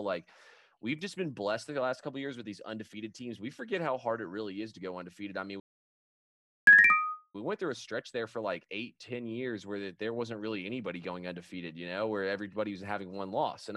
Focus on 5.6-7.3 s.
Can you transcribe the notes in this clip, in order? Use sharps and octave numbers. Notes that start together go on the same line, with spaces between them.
G#6
A6
A#6
D7
D#6